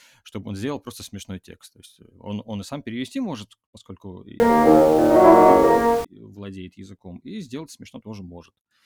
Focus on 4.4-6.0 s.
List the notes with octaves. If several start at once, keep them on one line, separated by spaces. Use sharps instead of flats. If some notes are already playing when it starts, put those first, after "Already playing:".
Already playing: A#3
D#2
D#2
D#2
A#2
D#4
F#3
E4
A#3 D#4
E2 C#4
A#3